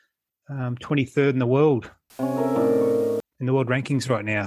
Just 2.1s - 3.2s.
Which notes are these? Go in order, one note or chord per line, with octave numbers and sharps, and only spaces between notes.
C3 C#4
A4 A#4 E5
A2 D#4 A#4 D5
C#6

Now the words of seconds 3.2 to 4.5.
in the world rankings right now.